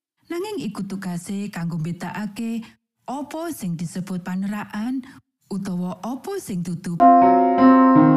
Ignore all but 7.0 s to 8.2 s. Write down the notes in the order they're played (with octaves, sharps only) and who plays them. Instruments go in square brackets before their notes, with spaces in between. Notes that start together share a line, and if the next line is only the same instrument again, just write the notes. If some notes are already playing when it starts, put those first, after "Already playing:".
Already playing: [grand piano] C4 F4
F#3
C4
D#3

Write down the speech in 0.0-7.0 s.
nanging iku tugase kanggo mbedakake apa sing disebut paneraan utawa apa sing dudu